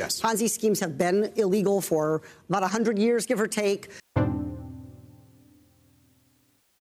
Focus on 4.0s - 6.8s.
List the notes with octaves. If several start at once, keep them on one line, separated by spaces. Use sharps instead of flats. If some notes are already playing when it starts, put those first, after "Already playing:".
E2 G#2 B2 C4 D4